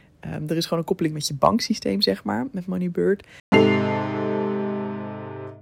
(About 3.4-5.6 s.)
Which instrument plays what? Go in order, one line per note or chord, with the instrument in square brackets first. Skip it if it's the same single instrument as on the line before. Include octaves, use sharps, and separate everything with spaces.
[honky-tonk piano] G#2 C3 A4 C7 F7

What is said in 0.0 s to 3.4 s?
Um, er is gewoon een koppeling met je banksysteem, zeg maar, met Moneybird.